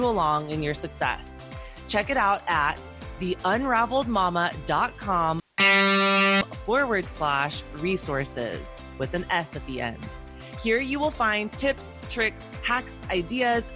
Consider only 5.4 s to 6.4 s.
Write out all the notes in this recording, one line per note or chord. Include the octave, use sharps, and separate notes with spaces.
G3